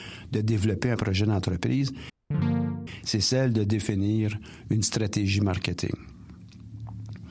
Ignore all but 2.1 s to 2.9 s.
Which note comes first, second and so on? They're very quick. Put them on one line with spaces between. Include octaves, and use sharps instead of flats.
D3 F3 G2 A#3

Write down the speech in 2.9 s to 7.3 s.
c'est celle de définir une stratégie marketing.